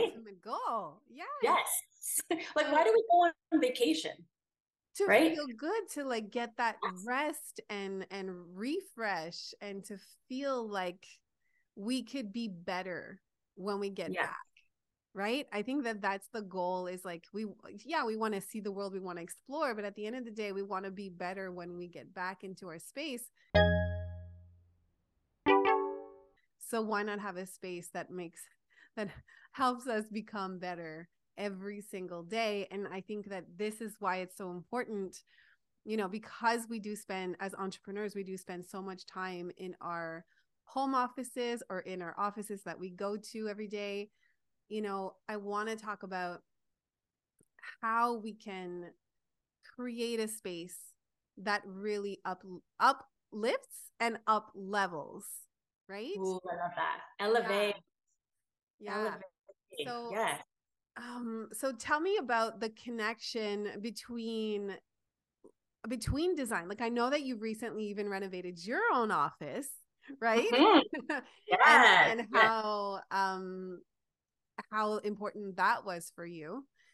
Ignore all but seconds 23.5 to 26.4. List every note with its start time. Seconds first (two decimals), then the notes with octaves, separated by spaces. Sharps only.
23.55 F2 G#4 D#5 G#6
25.46 D4 G4 B4
25.65 G4 A4 C#5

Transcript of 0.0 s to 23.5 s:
ultimate goal. Yes. Yes. like, why do we go on vacation? To right? feel good, to like get that rest and and refresh, and to feel like we could be better when we get yeah. back right? I think that that's the goal is like we yeah we want to see the world we want to explore but at the end of the day we want to be better when we get back into our space.